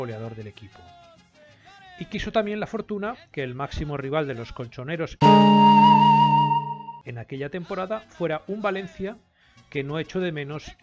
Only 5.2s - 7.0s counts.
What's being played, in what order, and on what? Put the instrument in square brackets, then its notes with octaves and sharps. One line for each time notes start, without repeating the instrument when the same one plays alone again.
[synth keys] D3 G#3 [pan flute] A#5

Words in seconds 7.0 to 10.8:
en aquella temporada fuera un Valencia que no echó de menos